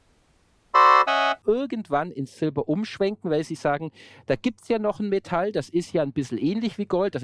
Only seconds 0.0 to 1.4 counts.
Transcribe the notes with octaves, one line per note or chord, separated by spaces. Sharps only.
F#4 A4 C5 D5 B5 C6
C#4 D#5 E5 F#5 G#5 E6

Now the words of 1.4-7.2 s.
irgendwann ins Silber umschwenken, weil sie sagen, da gibt's ja noch ein Metall, das ist ja ein bisschen ähnlich wie Gold, das